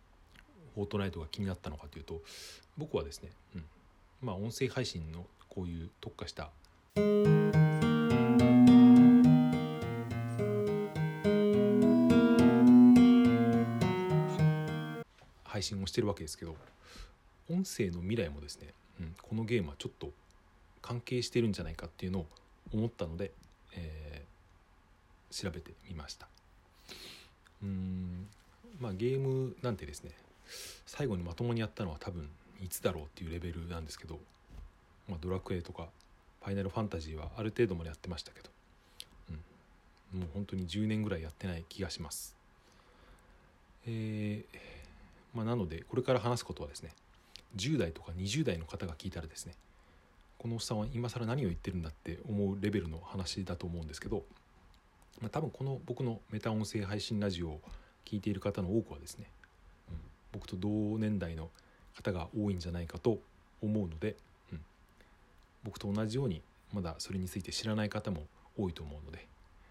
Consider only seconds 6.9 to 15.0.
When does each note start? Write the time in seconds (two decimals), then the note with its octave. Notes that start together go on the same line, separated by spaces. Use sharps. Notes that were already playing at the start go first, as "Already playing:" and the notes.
6.96 G#3
7.25 D#3
7.53 D#3
7.82 A#3
8.10 B2
8.39 B2
8.67 A#3
8.96 D#3
9.24 D#3
9.53 A#3
9.82 A#2
10.11 A#2
10.39 G#3
10.67 D#3
10.95 D#3
11.24 G#3
11.53 B2
11.82 E4
12.10 A#3
12.39 B2
12.67 F#4
12.96 A#3
13.25 A#2
13.53 F#4
13.81 F#3
14.10 D#3
14.39 D#3
14.68 A#3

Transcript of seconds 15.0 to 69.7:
配信をしてるわけですけど音声の未来もですね、うん、このゲームはちょっと関係してるんじゃないかっていうのを思ったので、えー調べてみました。うんまあゲームなんてですね最後にまともにやったのは多分いつだろうっていうレベルなんですけど、まあ、ドラクエとかファイナルファンタジーはある程度までやってましたけど、もう本当に10年ぐらいやってない気がします。えーまあ、なのでこれから話すことはですね 10代とか20代の方が聞いたらですね このおっさんは今更何を言ってるんだって思うレベルの話だと思うんですけど、まあ、多分この僕のメタ音声配信ラジオを聞いている方の多くはですね、うん僕と同年代の方が多いんじゃないかと思うので、うん僕と同じようにまだそれについて知らない方も多いと思うので、